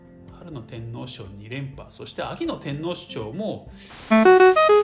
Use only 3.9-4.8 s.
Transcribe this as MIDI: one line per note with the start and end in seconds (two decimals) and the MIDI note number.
4.11 4.23 57
4.25 4.38 66
4.40 4.50 66
4.56 4.68 75
4.69 4.80 68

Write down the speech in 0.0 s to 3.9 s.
春の天皇賞2連覇。そして秋の天皇賞も,、